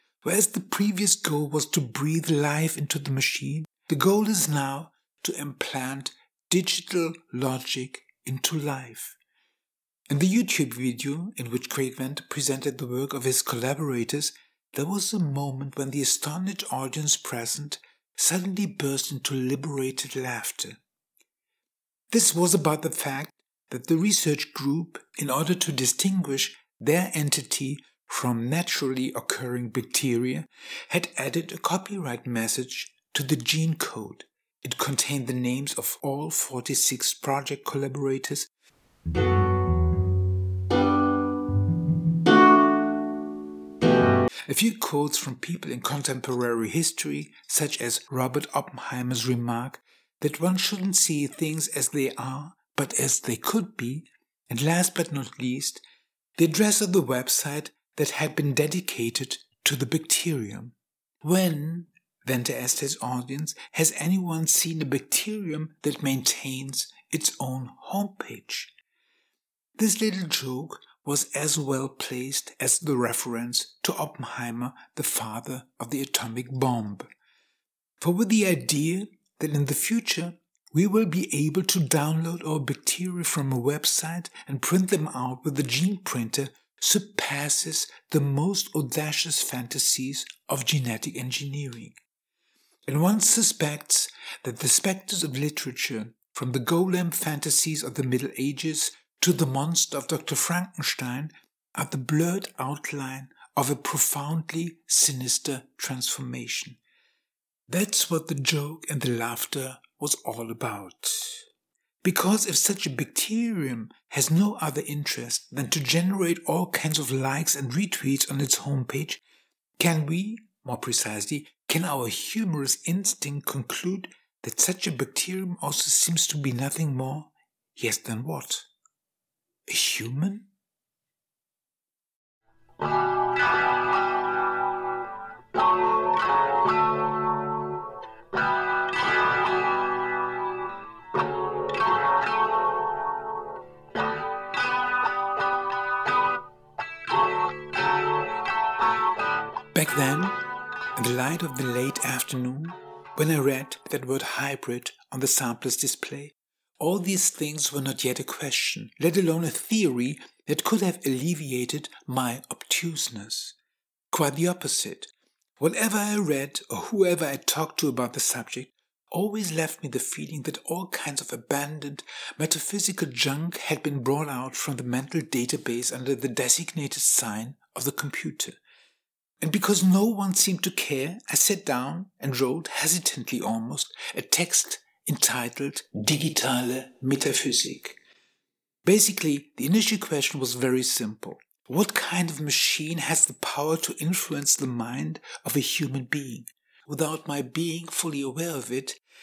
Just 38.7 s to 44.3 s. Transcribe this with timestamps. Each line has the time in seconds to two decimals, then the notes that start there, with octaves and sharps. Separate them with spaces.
39.06 E2
39.15 F#2 F#3 B3 F#4 A4
39.31 G2
39.41 F#2
39.67 E2
39.93 F#2
40.70 G3 B3 D4
41.48 G2
41.68 E3
41.88 E3
42.07 E3
42.26 A3 D4 F#4
43.81 B2 E3 A3 C#4 G4
44.02 G2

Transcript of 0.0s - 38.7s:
Whereas the previous goal was to breathe life into the machine, the goal is now to implant digital logic into life. In the YouTube video in which Craig Venter presented the work of his collaborators, there was a moment when the astonished audience present suddenly burst into liberated laughter. This was about the fact that the research group, in order to distinguish their entity from naturally occurring bacteria had added a copyright message to the gene code. It contained the names of all 46 project collaborators,